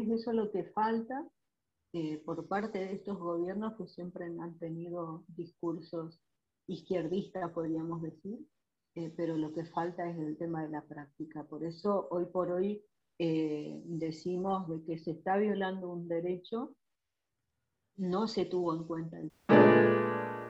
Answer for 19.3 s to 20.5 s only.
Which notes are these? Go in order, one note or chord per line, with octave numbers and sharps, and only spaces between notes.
A#2 G#3 A3 B3 D4 D5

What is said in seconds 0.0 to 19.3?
es eso lo que falta eh, por parte de estos gobiernos que siempre han tenido discursos izquierdistas, podríamos decir, eh, pero lo que falta es el tema de la práctica. Por eso hoy por hoy eh, decimos de que se está violando un derecho, no se tuvo en cuenta el